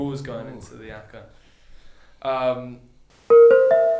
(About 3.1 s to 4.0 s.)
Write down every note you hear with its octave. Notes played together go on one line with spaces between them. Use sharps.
A#4
C5
E5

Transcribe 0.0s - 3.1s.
draws going into the ACCA. Um,